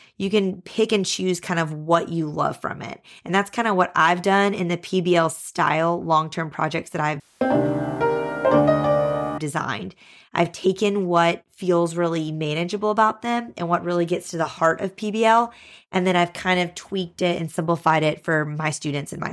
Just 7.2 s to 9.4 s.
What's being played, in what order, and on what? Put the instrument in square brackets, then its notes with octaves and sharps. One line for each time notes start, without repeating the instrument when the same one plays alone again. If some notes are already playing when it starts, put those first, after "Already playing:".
[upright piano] C4
D2 C3 D#3 D4
A#4
C5
D2 D3 D5
D#5
D5